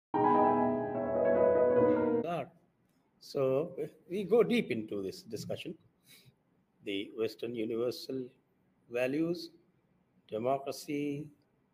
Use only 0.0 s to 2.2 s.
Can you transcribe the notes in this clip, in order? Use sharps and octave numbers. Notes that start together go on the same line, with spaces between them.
B2 G#3 D#4 G5 A#5
G#5 B5
D#5 G5
E5 G#5
C#5 E5
C#5 E5
B4 D#5
C#5 E5
B4 D#5
B4 D#5
C#5
B2 A#3 D#4 B4
A#4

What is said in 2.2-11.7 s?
are. So we go deep into this discussion. The Western universal values, democracy,